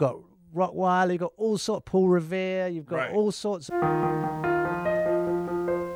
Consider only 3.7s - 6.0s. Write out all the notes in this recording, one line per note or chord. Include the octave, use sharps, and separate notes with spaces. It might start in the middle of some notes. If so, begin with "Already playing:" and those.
Already playing: F4
D#3
D#3
D#3
F4
F3
D#5
F3
F3
F3
C5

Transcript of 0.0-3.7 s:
got Rockwilder, you've got all sort Paul Revere, you've got Right. all sorts